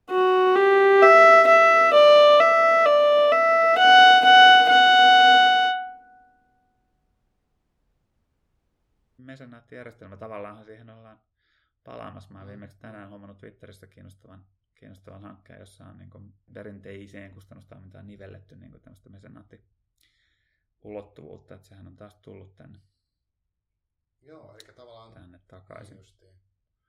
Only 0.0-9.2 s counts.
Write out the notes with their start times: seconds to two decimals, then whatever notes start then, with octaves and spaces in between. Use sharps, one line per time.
0.11 F#4
0.56 G4
1.02 E5
1.48 E5
1.94 D5
2.40 E5
2.86 D5
3.32 E5
3.78 F#5
4.24 F#5
4.70 F#5